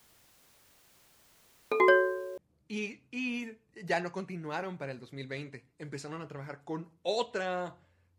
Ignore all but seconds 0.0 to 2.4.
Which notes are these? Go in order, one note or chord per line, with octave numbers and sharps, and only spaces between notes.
A4
F#4
C#5